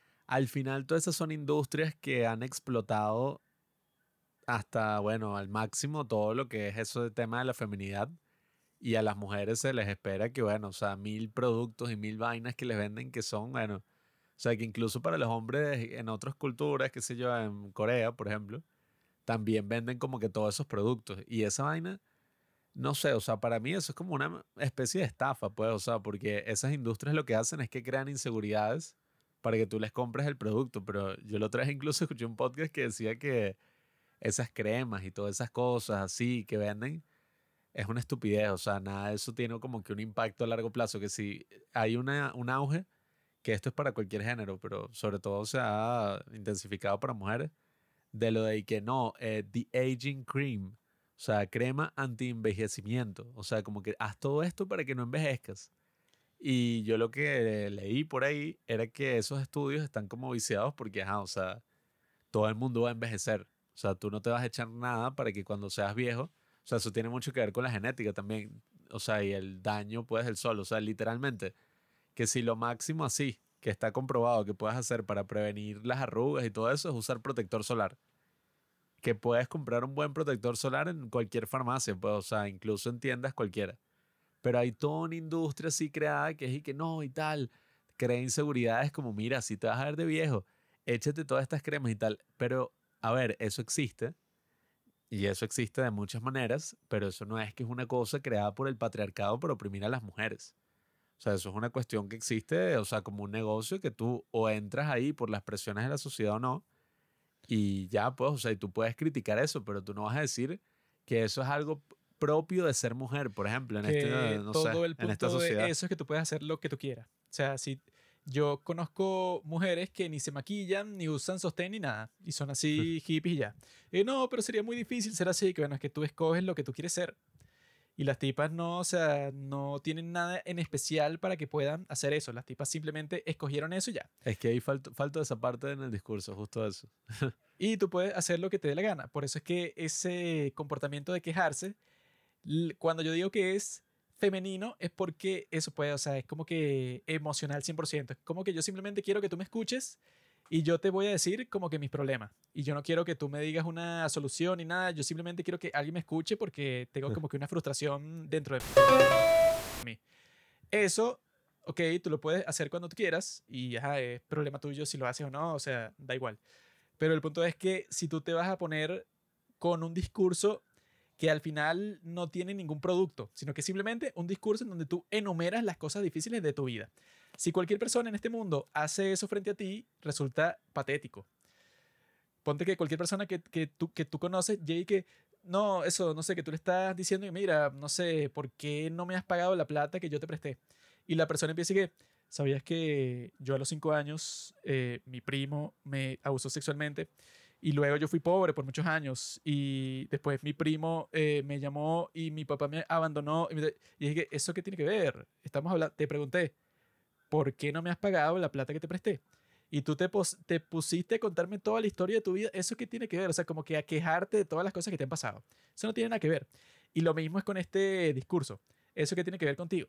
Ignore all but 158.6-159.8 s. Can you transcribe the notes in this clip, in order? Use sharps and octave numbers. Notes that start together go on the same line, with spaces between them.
C#5
C4
C#5
E4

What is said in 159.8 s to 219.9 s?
mí. Eso, ok, tú lo puedes hacer cuando tú quieras y ajá, es problema tuyo si lo haces o no, o sea, da igual. Pero el punto es que si tú te vas a poner con un discurso que al final no tiene ningún producto, sino que simplemente un discurso en donde tú enumeras las cosas difíciles de tu vida. Si cualquier persona en este mundo hace eso frente a ti, resulta patético. Ponte que cualquier persona que, que, tú, que tú conoces llegue que, no, eso, no sé, que tú le estás diciendo, y mira, no sé, ¿por qué no me has pagado la plata que yo te presté? Y la persona empieza y que, ¿sabías que yo a los cinco años, eh, mi primo me abusó sexualmente? Y luego yo fui pobre por muchos años y después mi primo eh, me llamó y mi papá me abandonó y, me- y dije, ¿eso qué tiene que ver? Estamos hablando, te pregunté, ¿por qué no me has pagado la plata que te presté? Y tú te, te pusiste a contarme toda la historia de tu vida, ¿eso qué tiene que ver? O sea, como que a quejarte de todas las cosas que te han pasado. Eso no tiene nada que ver. Y lo mismo es con este discurso. ¿Eso qué tiene que ver contigo?